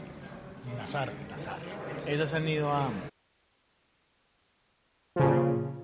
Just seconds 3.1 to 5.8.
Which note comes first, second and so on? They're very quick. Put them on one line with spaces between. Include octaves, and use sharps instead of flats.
F3 C#3 A#2